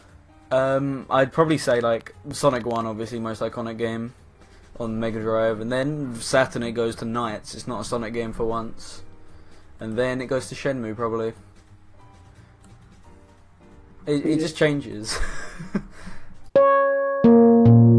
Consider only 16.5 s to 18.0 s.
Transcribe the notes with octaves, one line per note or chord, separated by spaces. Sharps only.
C#5
A#3
A#2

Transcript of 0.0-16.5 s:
Um, I'd probably say like Sonic One, obviously most iconic game on Mega Drive, and then Saturn it goes to NiGHTS. It's not a Sonic game for once, and then it goes to Shenmue probably. It, it just changes.